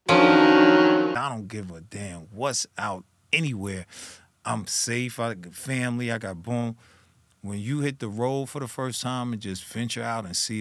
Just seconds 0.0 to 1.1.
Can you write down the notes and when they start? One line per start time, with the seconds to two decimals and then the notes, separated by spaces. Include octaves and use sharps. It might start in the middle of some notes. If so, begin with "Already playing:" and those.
0.09 D#3 F3 F#3 C#4 D4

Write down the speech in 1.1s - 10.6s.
I don't give a damn what's out anywhere. I'm safe. I got family. I got boom. When you hit the road for the first time and just venture out and see